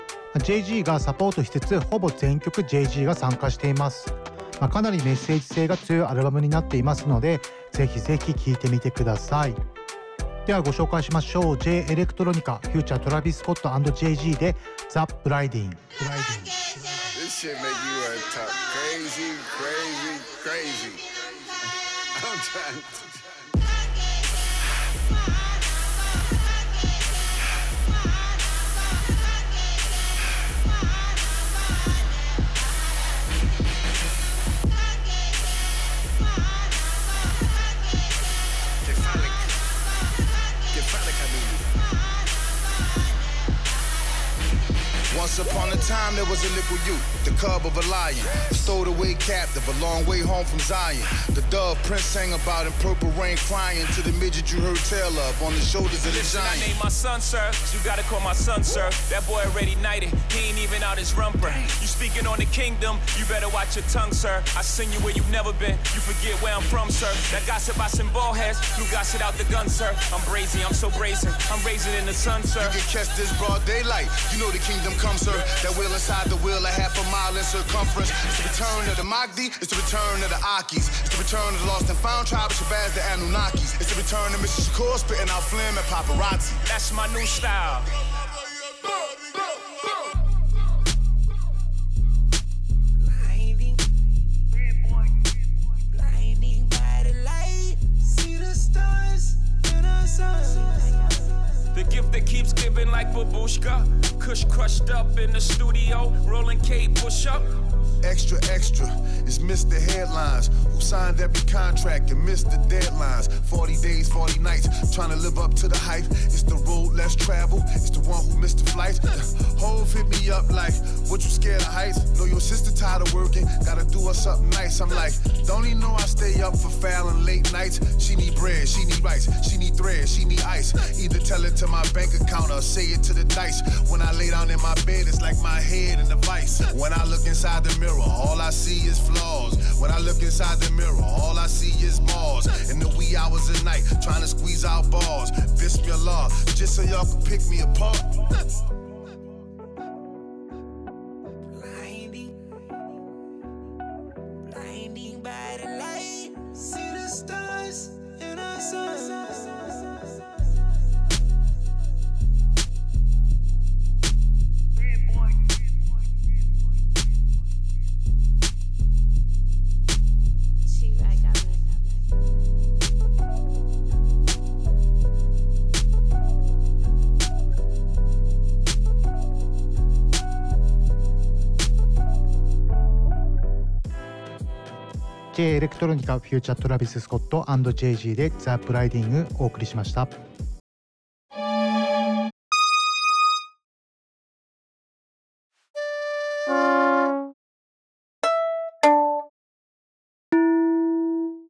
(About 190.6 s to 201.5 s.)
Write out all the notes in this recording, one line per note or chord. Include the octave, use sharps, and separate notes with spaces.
A3 D5 G#5
D#6
D5
C#4 F4
E5
D4
E4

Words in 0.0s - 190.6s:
JG がサポートしつつほぼ全曲 JG が参加しています、まあ、かなりメッセージ性が強いアルバムになっていますのでぜひぜひ聴いてみてください ではご紹介しましょう Jay Electronica featuring Travis Scott & Jay-Z で The Blinding This shit make you a top crazy, crazy, crazy. I'm trying to. Once upon a time there was a little youth, the cub of a lion, a stowed away captive, a long way home from Zion. The dove prince sang about in purple rain crying to the midget you heard tell of on the shoulders of the Listen, giant. I named my son, sir. You gotta call my son, sir. That boy already knighted. He ain't even out his rumper. You speaking on the kingdom, you better watch your tongue, sir. I send you where you've never been. You forget where I'm from, sir. That gossip I send ball heads. You gossip out the gun, sir. I'm brazy, I'm so brazen. I'm raising in the sun, sir. You can catch this broad daylight. You know the kingdom come, sir. That wheel inside the wheel, a half a mile in circumference. It's the return of the Magdi, it's the return of the Akis. It's the return of the lost and found tribe of Shabazz, the Anunnakis. It's the return of Mr. Shakur spitting out phlegm and paparazzi. That's my new style. Blinding The gift that keeps giving like babushka. Kush crushed up in the studio, rolling Kate Bush up. Extra, extra, it's Mr. Headlines who signed every contract and missed the deadlines. 40 days, 40 nights, trying to live up to the hype. It's the road less traveled, it's the one who missed the flights. Hove hit me up like, what you scared of heights? Know your sister tired of working, gotta do her something nice. I'm like, don't even know I stay up for fouling late nights? She need bread, she need rice, she need thread, she need ice. Either tell it to my bank account I'll say it to the dice. When I lay down in my bed, it's like my head in a vice. When I look inside the mirror, all I see is flaws. When I look inside the mirror, all I see is Mars. In the wee hours of night, trying to squeeze out balls. Bismillah, just so y'all can pick me apart. Blinding by the light, see the stars in the sun. J エレクトロニカフューチャートラビス・スコット &JG でザ・ブライディングお送りしました。